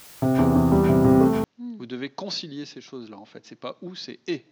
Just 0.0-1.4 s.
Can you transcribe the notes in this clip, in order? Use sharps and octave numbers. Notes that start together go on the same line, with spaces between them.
C3
E2
E2
G3
C3
C3
A3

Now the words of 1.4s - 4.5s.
Hmm. Vous devez concilier ces choses-là, en fait. C'est pas ou, c'est et.